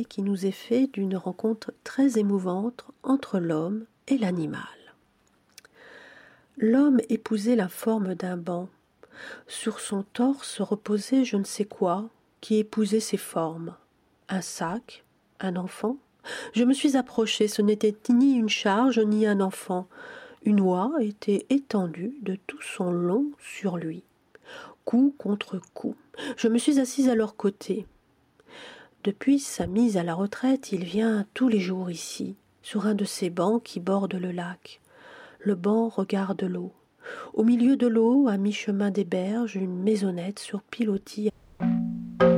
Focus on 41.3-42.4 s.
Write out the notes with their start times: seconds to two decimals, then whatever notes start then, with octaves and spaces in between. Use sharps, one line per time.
41.60 F3 A#3
42.20 F3 A#3 G4 C5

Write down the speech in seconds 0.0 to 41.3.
qui nous est fait d'une rencontre très émouvante entre l'homme et l'animal. L'homme épousait la forme d'un banc. Sur son torse reposait je ne sais quoi qui épousait ses formes. Un sac, un enfant. Je me suis approché, ce n'était ni une charge ni un enfant. Une oie était étendue de tout son long sur lui coup contre coup. Je me suis assise à leur côté. Depuis sa mise à la retraite, il vient tous les jours ici, sur un de ces bancs qui bordent le lac. Le banc regarde l'eau. Au milieu de l'eau, à mi-chemin des berges, une maisonnette sur pilotis